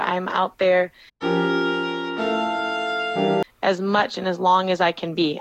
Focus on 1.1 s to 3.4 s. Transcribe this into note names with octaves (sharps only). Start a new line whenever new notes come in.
F3 C#4 G4 A#4
A3 E4 A4 F5
E3 G3 D4 G4 A#4